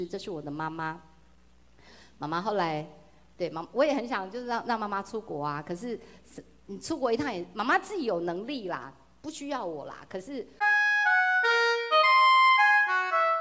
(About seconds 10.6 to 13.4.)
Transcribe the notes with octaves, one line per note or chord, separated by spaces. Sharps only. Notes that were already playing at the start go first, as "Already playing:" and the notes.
G#5
F#5
A#4
D#5
C6
G#5
F#4
E5